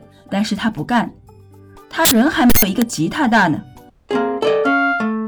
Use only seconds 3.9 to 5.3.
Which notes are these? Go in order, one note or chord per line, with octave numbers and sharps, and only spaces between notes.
A#3 C4 G#4
A4 D5 D#5
C#4 F5
A3